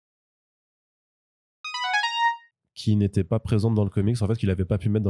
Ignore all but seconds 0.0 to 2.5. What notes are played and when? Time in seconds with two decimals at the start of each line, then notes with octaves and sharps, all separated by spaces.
1.64 D#6
1.74 B5
1.84 F#5
1.93 G#5
2.03 A#5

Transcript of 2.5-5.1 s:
qui n'étaient pas présentes dans le comics, en fait, qu'il n'avait pas pu mettre dans